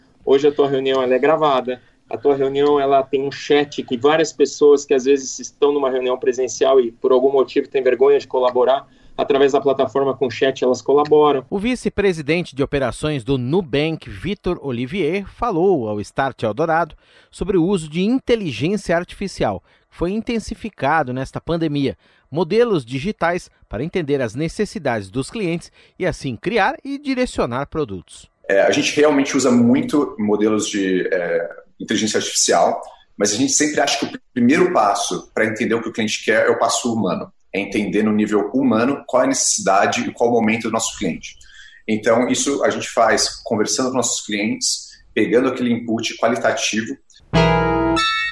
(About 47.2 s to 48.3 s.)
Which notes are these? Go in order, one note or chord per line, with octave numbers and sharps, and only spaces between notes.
B1 E3 E4 G#4 A#4
E6 A6 A#6 C#7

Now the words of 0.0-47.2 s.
hoje a tua reunião é gravada, a tua reunião ela tem um chat que várias pessoas que às vezes estão numa reunião presencial e por algum motivo têm vergonha de colaborar, através da plataforma com chat elas colaboram. O vice-presidente de operações do Nubank, Vitor Olivier, falou ao Start Eldorado sobre o uso de inteligência artificial, que foi intensificado nesta pandemia, modelos digitais para entender as necessidades dos clientes e assim criar e direcionar produtos. É, a gente realmente usa muito modelos de é inteligência artificial, mas a gente sempre acha que o primeiro passo para entender o que o cliente quer é o passo humano, é entender no nível humano qual é a necessidade e qual o momento do nosso cliente. Então, isso a gente faz conversando com nossos clientes, pegando aquele input qualitativo